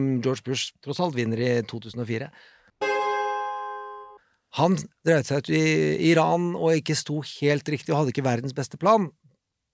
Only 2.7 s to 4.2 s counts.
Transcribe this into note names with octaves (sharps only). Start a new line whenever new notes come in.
G#4 C5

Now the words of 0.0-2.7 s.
George Bush tross alt vinner i 2004.